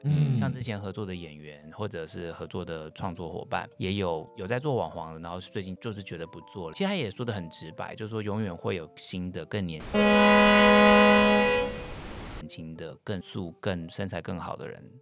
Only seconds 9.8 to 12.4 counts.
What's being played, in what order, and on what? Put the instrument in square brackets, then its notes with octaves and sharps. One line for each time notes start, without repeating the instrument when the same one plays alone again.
[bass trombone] G#3 [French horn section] B3 C#4 B4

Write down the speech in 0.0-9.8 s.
嗯，像之前合作的演员或者是合作的创作伙伴，也有有在做网黄的，然后最近就是觉得不做了。其实他也说的很直白，就是说永远会有新的更年。